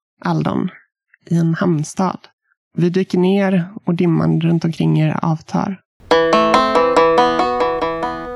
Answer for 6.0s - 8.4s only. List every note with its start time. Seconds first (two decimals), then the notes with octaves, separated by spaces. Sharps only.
6.11 E3
6.33 A3
6.54 C4
6.75 E3
6.96 E3
7.18 B3
7.39 F#4
7.60 E3
7.82 E3
8.03 B3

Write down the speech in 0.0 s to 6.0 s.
Aldon, i en hamnstad. Vi dyker ner och dimman runt omkring er avtar.